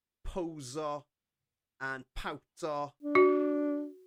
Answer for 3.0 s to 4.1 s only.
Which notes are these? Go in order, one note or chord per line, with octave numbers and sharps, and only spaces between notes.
D4
F#4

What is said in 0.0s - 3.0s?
poso a'n pawto